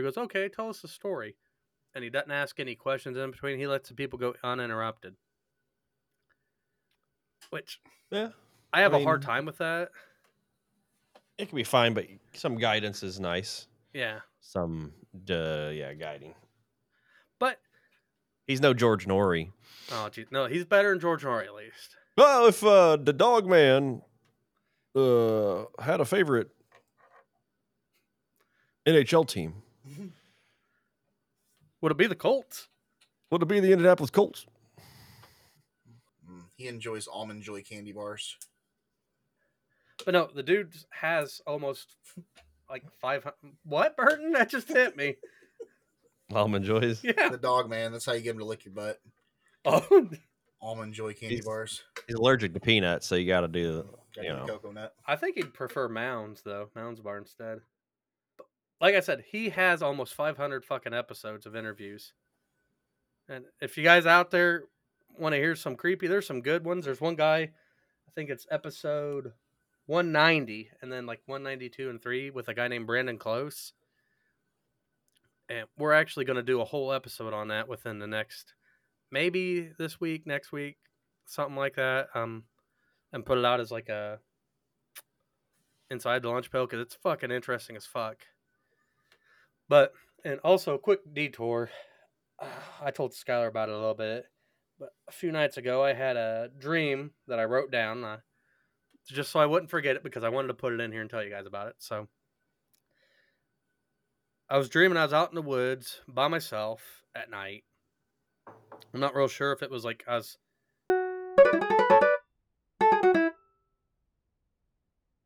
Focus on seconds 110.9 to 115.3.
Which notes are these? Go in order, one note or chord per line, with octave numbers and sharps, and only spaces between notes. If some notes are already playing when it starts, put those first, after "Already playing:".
Already playing: F#4
C#5
B4 D5
E4
G#4
A4
B4
A4 C#5
B4 D5
A4
G#4
F#4
E4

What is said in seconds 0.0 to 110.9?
He goes, okay, tell us the story, and he doesn't ask any questions in between. He lets the people go uninterrupted, which Yeah. I have a hard time with that. It can be fine, but some guidance is nice. Yeah, Some uh, yeah, guiding. but He's no George Noory. oh, geez, no, he's better than George Noory at least. Well, if uh, the dog man uh, had a favorite NHL team, Would it be the Colts? would it be the Indianapolis Colts? Mm, He enjoys almond joy candy bars. But no, the dude has almost like five hundred. What, Burton? That just hit me. Almond Joys. Yeah. The dog man. That's how you get him to lick your butt. Oh, Almond joy candy He's- bars. He's allergic to peanuts, so you got to do. Got You you know. cocoa nut. I think he'd prefer Mounds though. Mounds bar instead. Like I said, he has almost 500 fucking episodes of interviews. And if you guys out there want to hear some creepy, there's some good ones. There's one guy, I think it's episode 190 and then like 192 and 3 with a guy named Brandon Close. And we're actually going to do a whole episode on that within the next maybe this week, next week, something like that. Um and put it out as like a inside the lunch pail cuz it's fucking interesting as fuck. But and also a quick detour. I told Skylar about it a little bit, but a few nights ago I had a dream that I wrote down. Uh, just so I wouldn't forget it because I wanted to put it in here and tell you guys about it. So I was dreaming I was out in the woods by myself at night. I'm not real sure if it was like I was